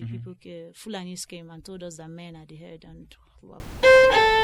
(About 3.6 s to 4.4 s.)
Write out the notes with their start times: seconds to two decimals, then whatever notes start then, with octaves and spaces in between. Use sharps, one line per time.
3.83 C5
4.13 A4